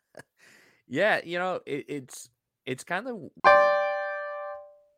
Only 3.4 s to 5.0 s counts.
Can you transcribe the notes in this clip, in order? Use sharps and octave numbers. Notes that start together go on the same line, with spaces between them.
D5 G5 C6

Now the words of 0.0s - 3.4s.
yeah, you know, it, it's it's kind of